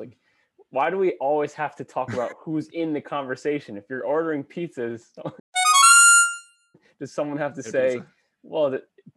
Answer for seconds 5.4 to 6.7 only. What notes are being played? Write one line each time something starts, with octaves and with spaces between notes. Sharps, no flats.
F#5
D#6
C#6
F6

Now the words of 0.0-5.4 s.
Like, why do we always have to talk about who's in the conversation? If you're ordering pizzas,